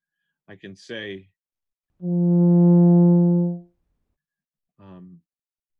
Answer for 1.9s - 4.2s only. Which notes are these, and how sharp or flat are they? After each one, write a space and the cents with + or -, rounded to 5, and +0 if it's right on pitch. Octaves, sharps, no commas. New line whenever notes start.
F3 -10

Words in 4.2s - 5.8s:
um,